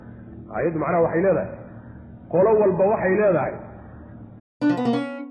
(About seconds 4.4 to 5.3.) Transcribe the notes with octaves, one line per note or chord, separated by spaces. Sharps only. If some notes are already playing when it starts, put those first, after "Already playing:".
D4
F3
B3
A#3
C#4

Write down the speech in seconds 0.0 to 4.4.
aayaddu macnaha waxay leedahay qolo walba waxay leedahay